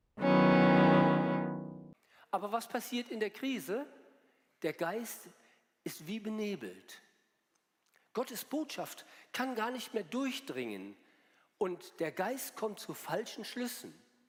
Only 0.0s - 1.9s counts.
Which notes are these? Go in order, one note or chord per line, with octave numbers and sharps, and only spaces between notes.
D#3 F#3 B3 C#4 E4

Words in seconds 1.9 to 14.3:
Aber was passiert in der Krise? Der Geist ist wie benebelt. Gottes Botschaft kann gar nicht mehr durchdringen und der Geist kommt zu falschen Schlüssen.